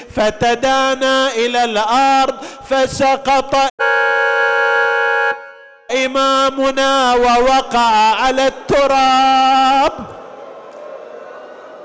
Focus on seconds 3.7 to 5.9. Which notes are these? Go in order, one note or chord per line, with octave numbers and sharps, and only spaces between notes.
A#4 C5 C#5 G#5 F#6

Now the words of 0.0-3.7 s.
فتدانى إلى الأرض فسقط